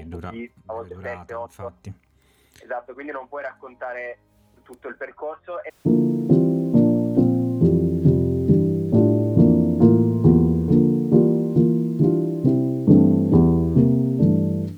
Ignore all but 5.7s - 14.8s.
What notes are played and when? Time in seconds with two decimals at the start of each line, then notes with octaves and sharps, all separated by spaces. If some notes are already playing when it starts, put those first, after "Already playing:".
5.85 D3 F3 A#3 E4
6.29 E3 G3 C4 F4
6.73 A#2 F3 A#3 D4
7.16 A#2 F3 C4 F4
7.61 F2 E3 G3
8.05 F2 C3 G3
8.48 G2 E3 G3
8.92 A2 G3 D4 F4
9.36 F2 E3 A#3 D4
9.80 A2 E3 A#3 F4
10.24 E2 E3 G3 A#3 F4
10.68 D3 F3 A#3
11.12 E3 G3 A#3 F4
11.56 E3 A#3 F4
11.99 E3 G3 D4 F4
12.43 C3 G3 C4 E4
12.87 G2 E3 A3 C4
13.31 E2 E3 G3
13.75 C3 G3 A#3
14.19 G2 E3 A3 D4